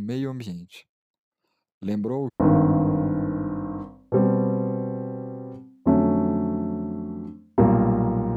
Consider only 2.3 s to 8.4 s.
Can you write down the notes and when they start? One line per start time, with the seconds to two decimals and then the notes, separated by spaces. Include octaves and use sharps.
2.40 G#1 G2 D#3
4.12 B2 G3 C4
5.86 F2 D3 F#3 A3 C#4
7.58 B1 A#2 G3 A#3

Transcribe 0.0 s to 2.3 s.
meio ambiente. Lembrou